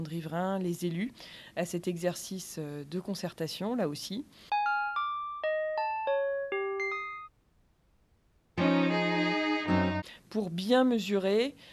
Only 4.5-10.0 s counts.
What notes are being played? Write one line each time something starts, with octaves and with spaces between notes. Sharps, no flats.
G#5
F6
D6
D#5
A5
C#5
G4
C7
D#6
F3 C#4 D#4
G#4
F#2 F#3 C4 C#4 D#4